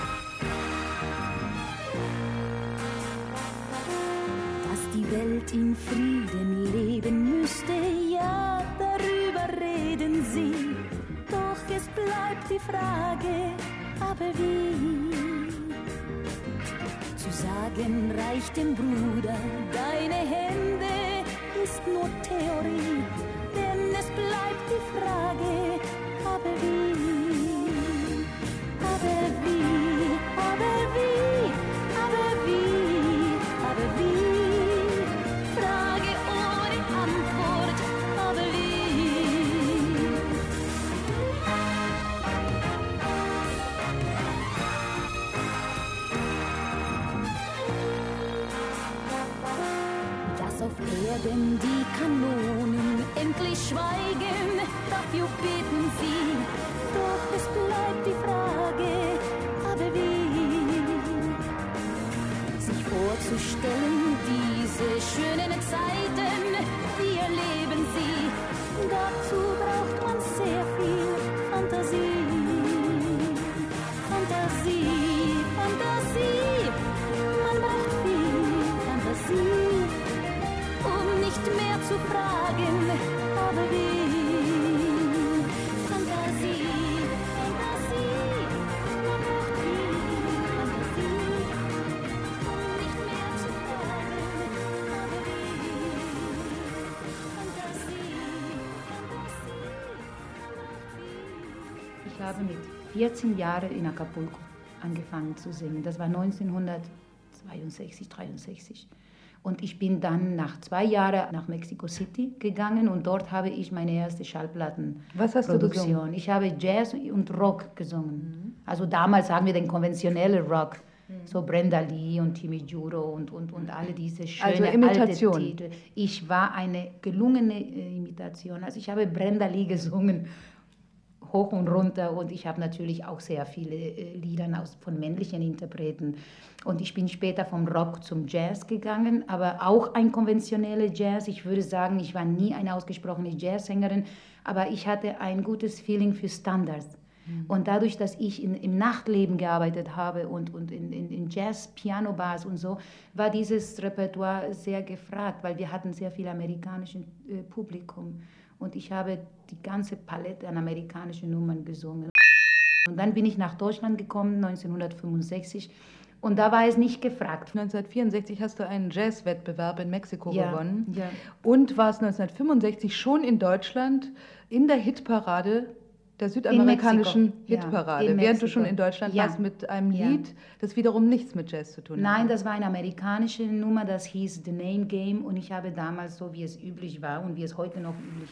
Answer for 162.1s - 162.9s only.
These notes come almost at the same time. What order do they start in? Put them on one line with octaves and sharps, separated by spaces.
D#7 A6 A#6 E7